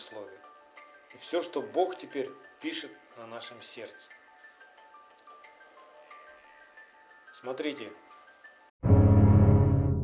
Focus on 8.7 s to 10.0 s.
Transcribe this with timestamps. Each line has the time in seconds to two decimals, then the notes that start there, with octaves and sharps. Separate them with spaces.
8.84 F1 G#2 C#3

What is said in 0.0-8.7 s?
слове. И все, что Бог теперь пишет на нашем сердце. Смотрите,